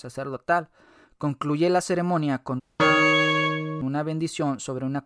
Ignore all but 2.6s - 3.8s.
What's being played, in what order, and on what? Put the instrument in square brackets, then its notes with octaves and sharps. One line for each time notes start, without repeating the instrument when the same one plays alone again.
[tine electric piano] D#3 C#6 [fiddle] C#5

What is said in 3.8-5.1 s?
una bendición sobre una